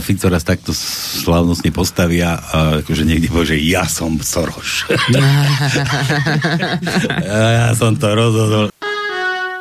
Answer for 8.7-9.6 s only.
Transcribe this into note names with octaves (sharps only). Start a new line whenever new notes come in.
G#4
F#4